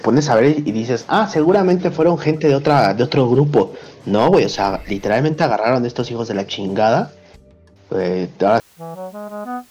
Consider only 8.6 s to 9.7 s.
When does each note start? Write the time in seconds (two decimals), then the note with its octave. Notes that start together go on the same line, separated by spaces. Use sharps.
8.79 E3
8.95 F#3
9.13 G#3
9.29 G#3
9.46 B3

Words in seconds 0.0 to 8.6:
pones a ver y dices, ah, seguramente fueron gente de otra, de otro grupo. No, güey, o sea, literalmente agarraron a estos hijos de la chingada. Eh, ahora